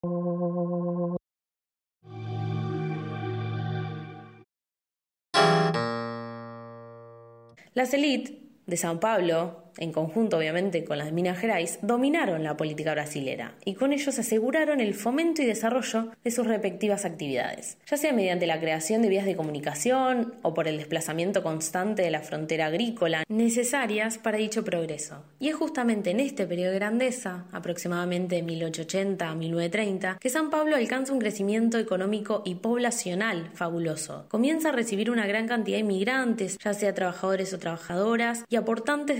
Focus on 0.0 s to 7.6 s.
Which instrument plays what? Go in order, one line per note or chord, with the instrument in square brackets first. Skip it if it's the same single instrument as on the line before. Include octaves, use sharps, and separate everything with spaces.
[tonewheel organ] F3
[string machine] A2 D#3 F#4 G5 D6
[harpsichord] C#3 E3 F#3 G3 E4 F4
A#2